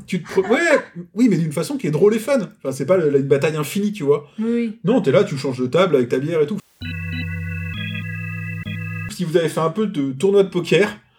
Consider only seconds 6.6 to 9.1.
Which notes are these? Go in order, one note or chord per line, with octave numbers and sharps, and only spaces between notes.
F#2 E3 B3
B3
G#2 E3 G#3
G#2 E3 G#3